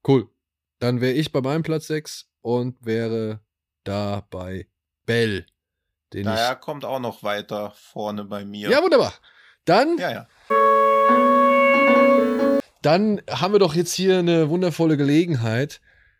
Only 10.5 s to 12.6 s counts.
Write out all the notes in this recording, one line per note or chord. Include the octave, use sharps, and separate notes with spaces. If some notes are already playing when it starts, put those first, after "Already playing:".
Already playing: A3 C#5
B3
C#4
B3
C#4
A3
C#4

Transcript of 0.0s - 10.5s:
Cool. Dann wäre ich bei meinem Platz 6 und wäre da bei Bell. Den naja, kommt auch noch weiter vorne bei mir. Ja, wunderbar. Dann, ja, ja.